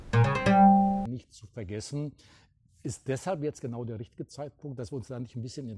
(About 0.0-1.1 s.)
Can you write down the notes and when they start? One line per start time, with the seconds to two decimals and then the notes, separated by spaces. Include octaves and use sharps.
0.13 A#2
0.24 C#3
0.35 C4
0.46 G3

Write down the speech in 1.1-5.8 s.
nicht zu vergessen. Ist deshalb jetzt genau der richtige Zeitpunkt, dass wir uns da nicht ein bisschen in